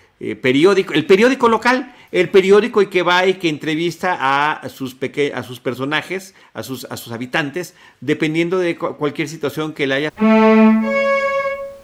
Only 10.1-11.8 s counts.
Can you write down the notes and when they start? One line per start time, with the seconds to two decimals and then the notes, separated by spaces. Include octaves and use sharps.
10.21 A3
10.83 C#5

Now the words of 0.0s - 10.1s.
eh, periódico, el periódico local, el periódico y que va y que entrevista a sus, a sus personajes, a sus, a sus habitantes, dependiendo de cualquier situación que le haya